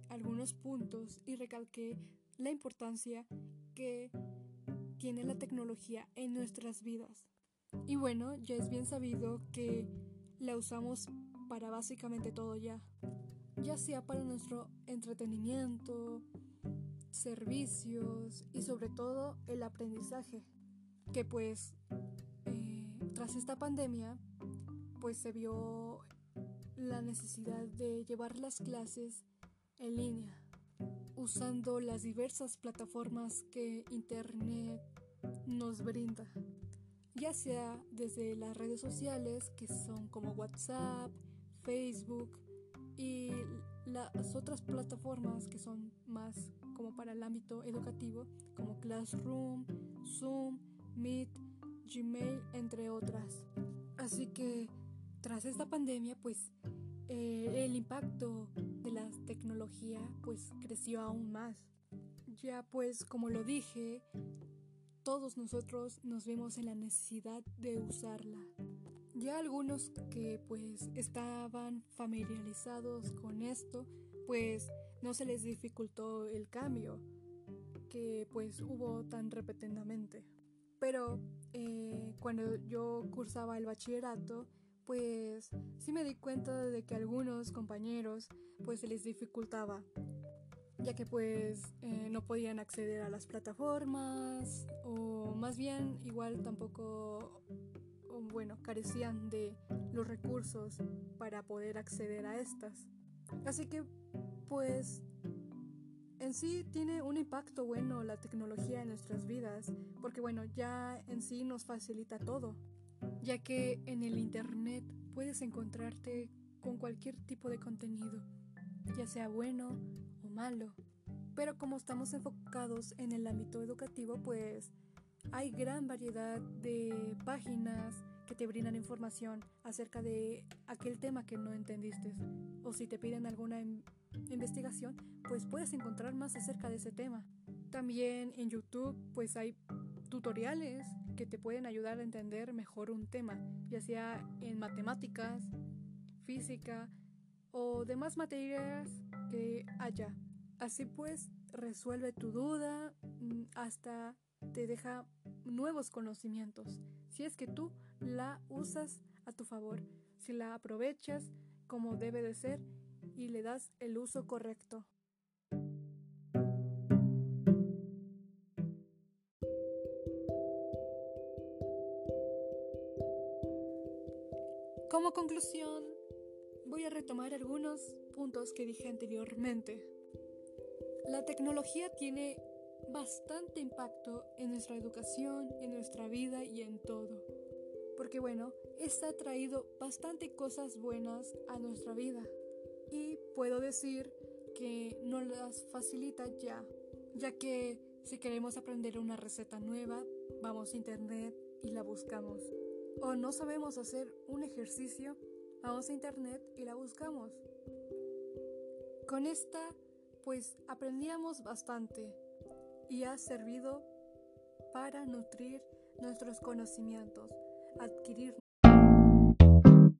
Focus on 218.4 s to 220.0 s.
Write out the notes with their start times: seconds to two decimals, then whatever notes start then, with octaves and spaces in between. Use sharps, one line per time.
218.64 A1 A#3
219.40 E2
219.65 D#3 G3 C4